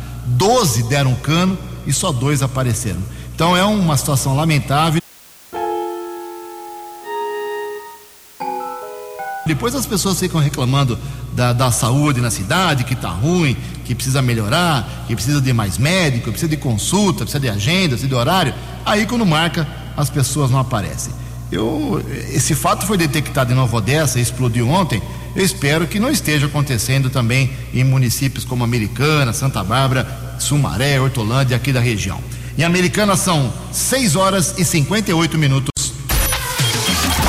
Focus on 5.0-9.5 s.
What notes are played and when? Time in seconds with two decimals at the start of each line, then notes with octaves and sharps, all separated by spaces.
5.53 F4 A4 G#5
7.02 G#4 A#5
8.40 C4 F#4 B4 G#5 A5
8.60 E6
8.82 G#4 D#5
9.19 G5 F#6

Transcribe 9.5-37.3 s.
Depois as pessoas ficam reclamando da, da saúde na cidade, que está ruim, que precisa melhorar, que precisa de mais médico, precisa de consulta, precisa de agenda, precisa de horário. Aí quando marca, as pessoas não aparecem. Eu, esse fato foi detectado em Nova Odessa, explodiu ontem. Eu espero que não esteja acontecendo também em municípios como Americana, Santa Bárbara, Sumaré, Hortolândia, aqui da região. Em Americana são 6 horas e 58 minutos.